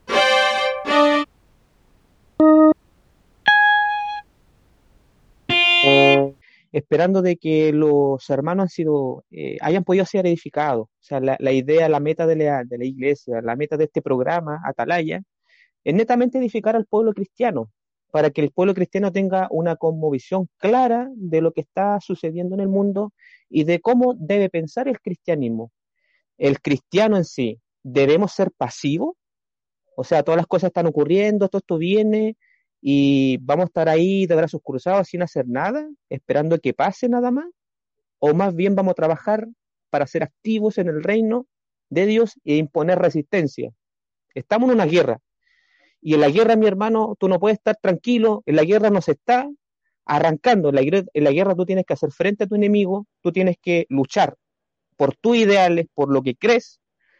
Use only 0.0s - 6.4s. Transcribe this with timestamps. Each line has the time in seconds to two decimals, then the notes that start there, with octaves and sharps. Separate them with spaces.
0.10 C5 D5 G5
0.86 D4 D5 D#5
2.40 D#4
3.48 G#5
5.50 F4
5.84 C#3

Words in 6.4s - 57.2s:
esperando de que los hermanos han sido, eh, hayan podido ser edificados. O sea, la, la idea, la meta de la, de la iglesia, la meta de este programa, Atalaya, es netamente edificar al pueblo cristiano, para que el pueblo cristiano tenga una conmovisión clara de lo que está sucediendo en el mundo y de cómo debe pensar el cristianismo. El cristiano en sí, ¿debemos ser pasivos? O sea, todas las cosas están ocurriendo, todo esto viene y vamos a estar ahí de brazos cruzados sin hacer nada, esperando que pase nada más. O más bien vamos a trabajar para ser activos en el reino de Dios e imponer resistencia. Estamos en una guerra, y en la guerra, mi hermano, tú no puedes estar tranquilo, en la guerra no se está arrancando, en la, en la guerra tú tienes que hacer frente a tu enemigo, tú tienes que luchar por tus ideales, por lo que crees,